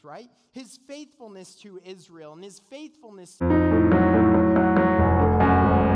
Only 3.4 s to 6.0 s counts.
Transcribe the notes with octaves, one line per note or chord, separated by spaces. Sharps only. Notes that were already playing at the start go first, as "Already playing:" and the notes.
Already playing: F2
D#4
A2
F#3
A2
F#3
F#3
F#3
F1
D3
F#2
G#1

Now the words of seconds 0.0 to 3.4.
right? His faithfulness to Israel, and his faithfulness